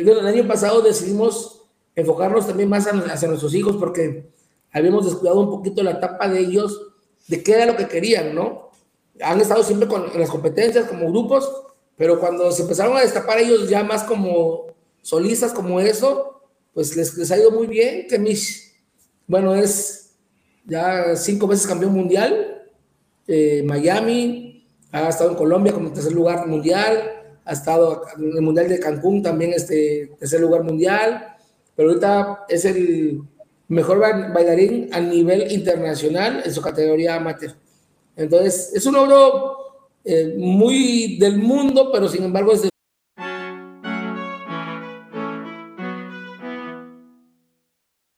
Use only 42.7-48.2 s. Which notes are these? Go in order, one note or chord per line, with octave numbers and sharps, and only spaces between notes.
F#3 C#4 A5
F#3 A3 C#4 F#5
C#5
E3 A3 C#4
B4
E3 A3 C#4 A4
E4
F#3 B3 F#4
B4
E3 B3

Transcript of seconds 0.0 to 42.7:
el año pasado decidimos enfocarnos también más hacia nuestros hijos porque habíamos descuidado un poquito la etapa de ellos, de qué era lo que querían, ¿no? Han estado siempre con, en las competencias como grupos, pero cuando se empezaron a destapar ellos ya más como solistas, como eso, pues les, ha ido muy bien. Que mis, bueno, es ya cinco veces campeón mundial, eh, Miami, ha estado en Colombia como tercer lugar mundial, ha estado en el Mundial de Cancún también, este tercer lugar mundial, pero ahorita es el mejor bailarín a nivel internacional en su categoría amateur. Entonces, es un logro eh, muy del mundo, pero sin embargo es de